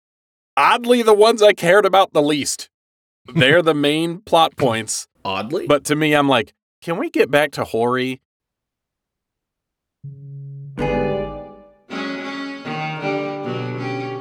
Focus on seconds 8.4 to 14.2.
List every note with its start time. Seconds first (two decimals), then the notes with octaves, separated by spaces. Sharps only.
10.04 C#3
10.79 G#1 G#2 D3 G3 B3 G#4 D5
11.89 F#3 G#3 C#4
12.22 C#4
12.64 D#3
13.00 D3 G3
13.44 B2 D3 F#3
13.77 C#4 G4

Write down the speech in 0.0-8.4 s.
oddly the ones I cared about the least. They're the main plot points. Oddly, But to me, I'm like, can we get back to Hori?